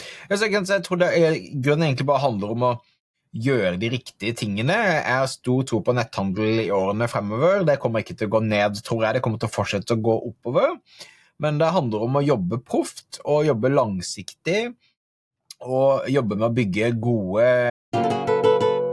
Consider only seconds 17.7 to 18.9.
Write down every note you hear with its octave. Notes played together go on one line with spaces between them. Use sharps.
C#3 F#3 A#3 F4 G4
A4
F#4 G#4
A4 B4
A4 B4
A4 B4